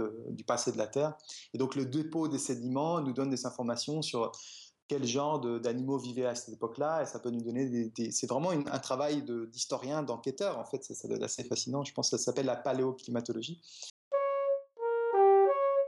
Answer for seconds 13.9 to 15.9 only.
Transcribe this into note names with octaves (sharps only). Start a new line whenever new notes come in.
C#5
A#4
G4
C#5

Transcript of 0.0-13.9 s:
du passé de la Terre. Et donc le dépôt des sédiments nous donne des informations sur quel genre d'animaux vivaient à cette époque-là, et ça peut nous donner des... c'est vraiment un travail d'historien, d'enquêteur, en fait, ça, ça, doit être assez fascinant. Je pense que ça s'appelle la paléoclimatologie.